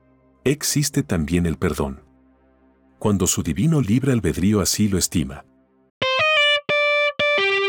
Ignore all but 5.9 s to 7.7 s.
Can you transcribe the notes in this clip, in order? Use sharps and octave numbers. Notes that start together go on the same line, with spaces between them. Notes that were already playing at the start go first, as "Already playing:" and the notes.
C5
D#5
D5
D5
D5
G4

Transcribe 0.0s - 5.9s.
Existe también el perdón. Cuando su divino libre albedrío así lo estima.